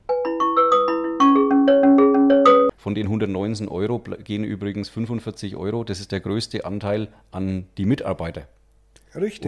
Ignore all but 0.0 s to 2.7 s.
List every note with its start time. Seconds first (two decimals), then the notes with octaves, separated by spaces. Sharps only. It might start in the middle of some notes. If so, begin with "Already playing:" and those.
0.09 B4 G#5
0.25 E4 B5
0.40 E4 C#6
0.57 B4 E6
0.72 B4 D#6
0.88 E4 B5
1.04 E4
1.20 C#4 C#6
1.35 G#4
1.51 C#4
1.68 C#5
1.83 C#4
1.98 G#4
2.14 C#4
2.30 C#5
2.45 B4 D#6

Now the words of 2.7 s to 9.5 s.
Von den 119 Euro gehen übrigens 45 Euro, das ist der größte Anteil an die Mitarbeiter. Richtig.